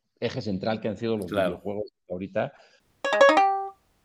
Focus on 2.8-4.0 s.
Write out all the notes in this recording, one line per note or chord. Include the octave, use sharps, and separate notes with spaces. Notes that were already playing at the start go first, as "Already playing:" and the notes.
C#5
G#3
C#5
D#4
G4